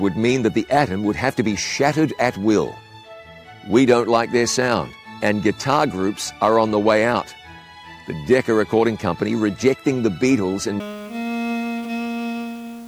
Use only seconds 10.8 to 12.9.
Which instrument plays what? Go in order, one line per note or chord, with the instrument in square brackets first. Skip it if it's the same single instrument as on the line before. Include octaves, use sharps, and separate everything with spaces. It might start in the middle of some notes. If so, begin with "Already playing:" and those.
Already playing: [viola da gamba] G#3
A#3
A#3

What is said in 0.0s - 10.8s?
would mean that the atom would have to be shattered at will. We don't like their sound, and guitar groups are on the way out the Decca Recording Company rejecting the Beatles in